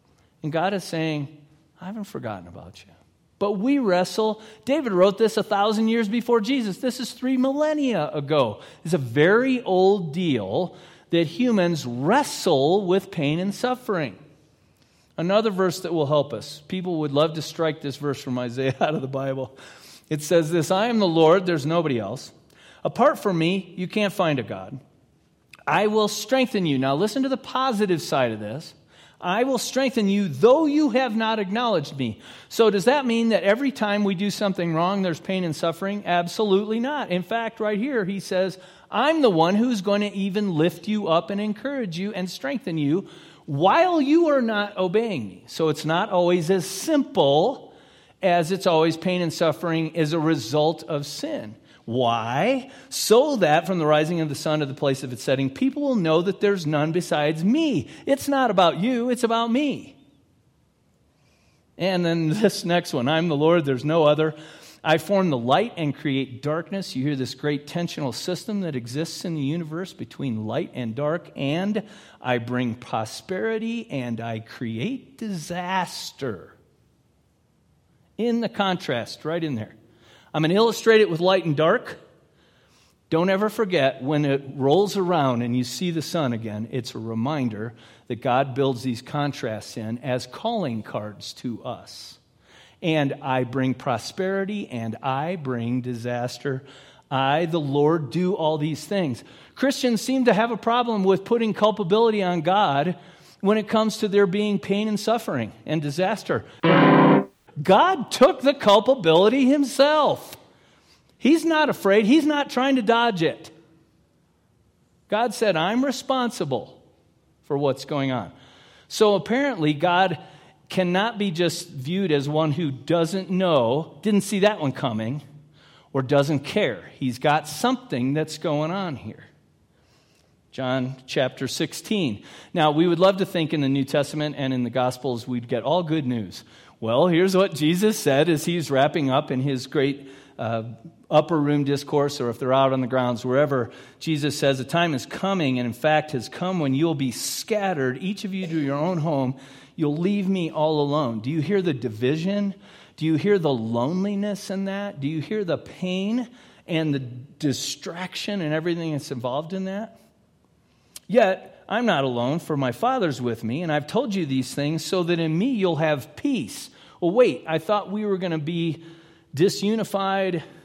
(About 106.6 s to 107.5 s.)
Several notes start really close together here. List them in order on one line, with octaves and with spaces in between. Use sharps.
E3 F#3 D3 C4 G3